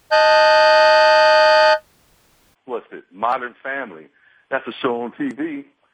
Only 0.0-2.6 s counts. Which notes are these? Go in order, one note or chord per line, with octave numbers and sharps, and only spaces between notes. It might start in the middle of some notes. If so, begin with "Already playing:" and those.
D#5 A5 F#6 G6